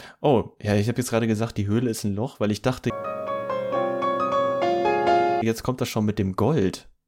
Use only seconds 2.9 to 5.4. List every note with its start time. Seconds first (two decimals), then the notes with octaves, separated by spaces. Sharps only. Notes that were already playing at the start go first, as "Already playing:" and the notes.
Already playing: G#2 C#5 C#6
3.04 D#5 D#6
3.27 C#5 C#6
3.50 C5 C6
3.72 C3 G3 C4 F4 C#5 C#6
4.02 C#5 C#6
4.20 D#6
4.32 C#5 C#6
4.62 F4 F5
4.85 G#4 G#5
5.07 F4 F5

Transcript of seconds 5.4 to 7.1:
jetzt kommt das schon mit dem Gold.